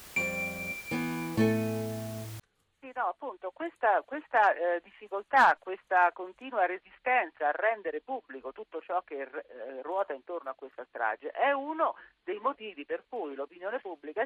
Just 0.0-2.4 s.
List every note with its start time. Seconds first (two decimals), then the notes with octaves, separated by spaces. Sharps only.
0.16 F2 G3 D7
0.91 E3 B3
1.37 A2 A3 A4 G#5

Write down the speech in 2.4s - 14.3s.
Sì, no, appunto, questa, questa eh, difficoltà, questa continua resistenza a rendere pubblico tutto ciò che eh, ruota intorno a questa strage è uno dei motivi per cui l'opinione pubblica